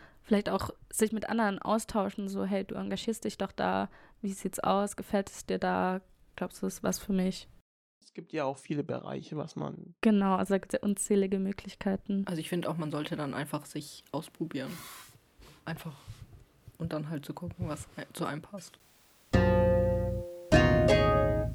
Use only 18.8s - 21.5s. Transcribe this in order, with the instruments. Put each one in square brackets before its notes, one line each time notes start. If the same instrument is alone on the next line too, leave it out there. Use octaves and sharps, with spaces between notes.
[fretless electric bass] A#1 F#2 [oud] F3
[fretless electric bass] A1 D#2 B2 [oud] D#4 F4 F#4
[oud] D#4 G#4 C#5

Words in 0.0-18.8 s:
Vielleicht auch sich mit anderen austauschen, so, hey, du engagierst dich doch da, wie sieht's aus, gefällt es dir da, glaubst du, es ist was für mich? Es gibt ja auch viele Bereiche, was man. Genau, also da gibt es ja unzählige Möglichkeiten. Also ich finde auch, man sollte dann einfach sich ausprobieren. Einfach. Und dann halt zu gucken, was zu einem passt.